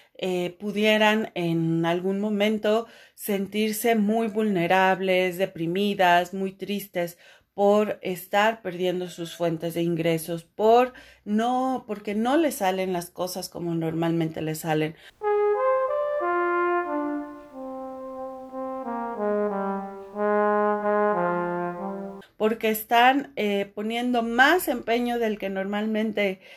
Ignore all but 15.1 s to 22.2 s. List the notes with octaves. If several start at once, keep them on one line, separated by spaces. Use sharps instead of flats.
G#4
C5
D5
F4
D4
C4
C4
A#3
G#3
G3
G#3
G#3
F3
G3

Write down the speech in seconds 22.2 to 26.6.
porque están eh, poniendo más empeño del que normalmente